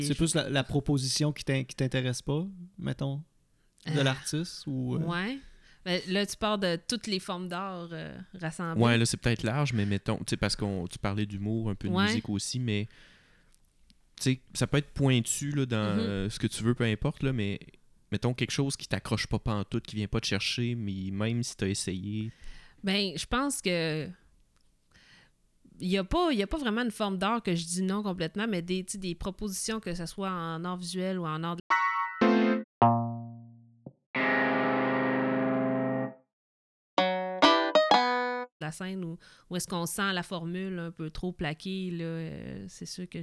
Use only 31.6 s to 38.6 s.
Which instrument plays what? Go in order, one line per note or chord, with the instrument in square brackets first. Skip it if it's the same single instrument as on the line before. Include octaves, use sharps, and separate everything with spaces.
[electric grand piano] A#5 C#6 E6 F#6 A#6 B6
A3 B3 C4 F4 C5
[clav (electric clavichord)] A#2
[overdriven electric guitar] C3 G#3
[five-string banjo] F#3
D4 E4 G4 B4
D#5
B3 G#5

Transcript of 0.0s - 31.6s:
C'est plus la, la proposition qui t'in- qui t'intéresse pas, mettons, de Euh, l'artiste, ou... euh, Ouais. Ben, là, tu parles de toutes les formes d'art euh, rassemblées. Ouais, là, c'est peut-être large, mais mettons, tu sais, parce qu'on tu parlais d'humour, un peu de Ouais. musique aussi, mais tu sais, ça peut être pointu là, dans Mhm. euh, ce que tu veux, peu importe, là, mais mettons quelque chose qui t'accroche pas pantoute, qui vient pas te chercher, mais même si t'as essayé. Ben, je pense que. Il n'y a, pas- y a pas vraiment une forme d'art que je dis non complètement, mais des, des propositions, que ce soit en art visuel ou en art de